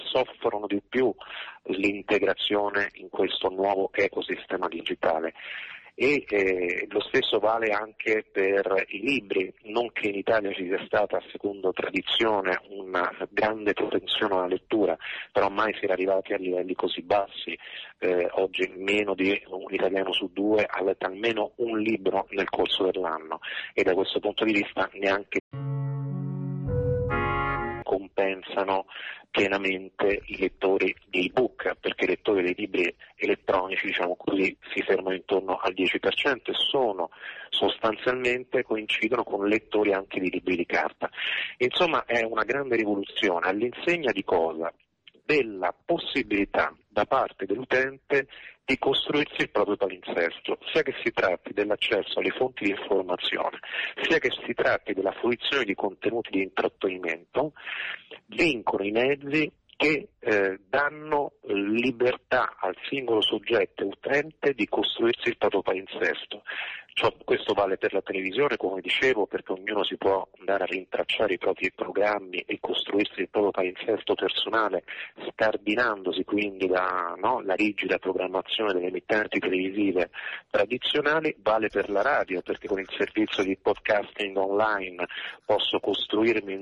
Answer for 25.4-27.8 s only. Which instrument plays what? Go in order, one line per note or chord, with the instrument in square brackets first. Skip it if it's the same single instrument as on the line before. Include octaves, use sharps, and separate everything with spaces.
[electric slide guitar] C#3 [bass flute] A4
[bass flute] F#3
[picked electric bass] A1 F#2 C3 [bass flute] B4
[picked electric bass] F#1 C#3 A#3 [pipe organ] C#4 F4 G#4 [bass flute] D5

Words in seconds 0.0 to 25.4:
soffrono di più l'integrazione in questo nuovo ecosistema digitale e eh, lo stesso vale anche per i libri, non che in Italia ci sia stata, secondo tradizione, una grande propensione alla lettura, però mai si era arrivati a livelli così bassi, eh, oggi meno di un italiano su due ha letto almeno un libro nel corso dell'anno. E da questo punto di vista neanche